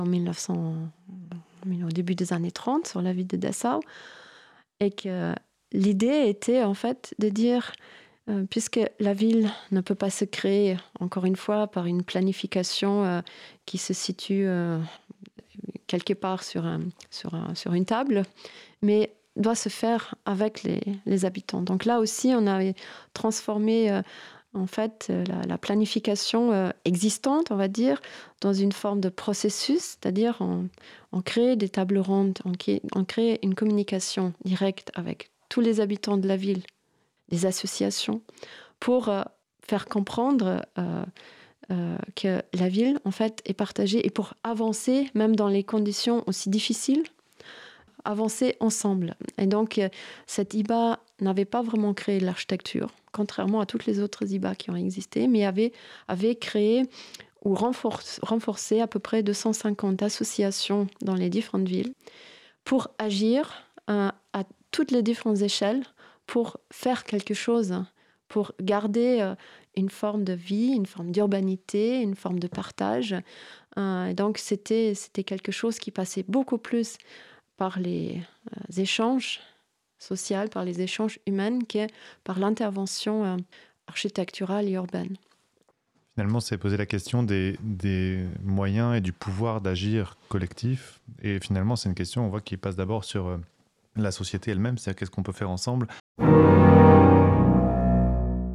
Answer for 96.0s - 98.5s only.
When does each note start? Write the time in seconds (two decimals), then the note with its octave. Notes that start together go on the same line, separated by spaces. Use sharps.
96.20 F#2 B2 D#3 G3 A#3 C#4
97.34 B1